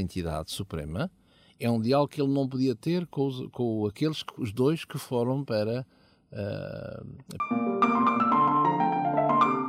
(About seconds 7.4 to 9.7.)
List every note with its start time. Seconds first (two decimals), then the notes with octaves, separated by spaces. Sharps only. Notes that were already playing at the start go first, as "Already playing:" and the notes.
Already playing: D6
7.51 A#2
7.67 G3
7.82 A#3 D6
7.95 A#2 C6
8.07 D6
8.16 A#2 E6
8.31 D3 C6
8.47 D3 C6
8.64 F3 A#5
8.80 A3 G5
8.92 D3 G5
9.05 F5
9.13 D3 E5
9.29 A#3 C6
9.41 C3 D6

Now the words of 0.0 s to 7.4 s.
entidade suprema é um diálogo que ele não podia ter com, os, com aqueles, os dois que foram para uh,